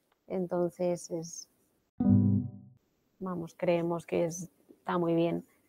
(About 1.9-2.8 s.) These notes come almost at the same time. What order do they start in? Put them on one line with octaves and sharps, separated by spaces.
B3 G3 G#2 C3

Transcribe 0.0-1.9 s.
Entonces, es,